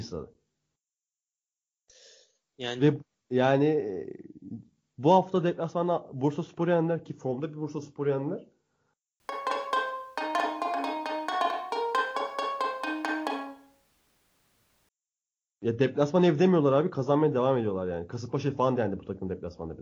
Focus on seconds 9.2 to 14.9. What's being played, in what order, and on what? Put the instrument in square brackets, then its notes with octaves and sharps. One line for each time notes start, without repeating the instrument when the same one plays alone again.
[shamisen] C#5
C5
C#5
C5
D#4
F4
D#4
F4
C#4
D#4
D#4
F#4
F4
F#4
A#4
C5
C#5
C#5
C5
D#4
D#4
C#4